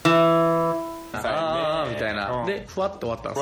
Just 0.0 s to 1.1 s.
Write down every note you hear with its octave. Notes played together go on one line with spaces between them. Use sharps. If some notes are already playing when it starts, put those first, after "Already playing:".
E3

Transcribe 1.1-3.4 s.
ねあーみたいな。うんで、ふわっと終わったんですよ。